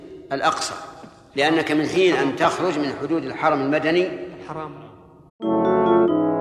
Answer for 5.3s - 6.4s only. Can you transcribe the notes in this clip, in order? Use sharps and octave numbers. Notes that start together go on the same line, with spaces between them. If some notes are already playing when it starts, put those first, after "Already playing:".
F2 C#3 F#3 A3 E4
F#4
F4
G#2 E3 G#3 C#4 D#4 E4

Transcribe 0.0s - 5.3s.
الأقصى لأنك من حين أن تخرج من حدود الحرم المدني حرام